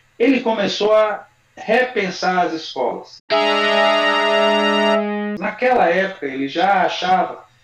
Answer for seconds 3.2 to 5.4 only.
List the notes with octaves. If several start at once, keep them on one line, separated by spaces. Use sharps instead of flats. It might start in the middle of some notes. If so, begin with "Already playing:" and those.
G#3 D4 G#4 E5 A#5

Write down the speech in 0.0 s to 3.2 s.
ele começou a repensar as escolas.